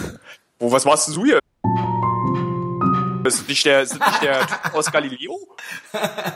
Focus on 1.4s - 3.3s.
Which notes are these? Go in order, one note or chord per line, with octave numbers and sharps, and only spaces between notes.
A#2 F#3 A5
A#5
C6
C3 F3
C3 F#3 D#6